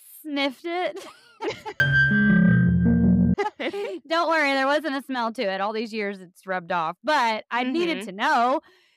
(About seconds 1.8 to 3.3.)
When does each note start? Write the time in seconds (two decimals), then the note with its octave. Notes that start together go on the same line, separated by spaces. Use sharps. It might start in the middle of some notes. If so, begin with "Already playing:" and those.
Already playing: C#3 G6
1.92 C#2
2.11 G#3
2.30 F3
2.47 B2
2.67 E2
2.85 A#3
3.04 F#3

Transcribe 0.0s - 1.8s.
sniffed it.